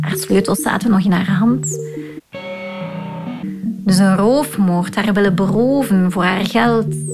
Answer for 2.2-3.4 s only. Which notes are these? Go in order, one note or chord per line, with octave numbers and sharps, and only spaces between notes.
G3 C#5
E3
B3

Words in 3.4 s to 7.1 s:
Dus een roofmoord, haar willen beroven voor haar geld.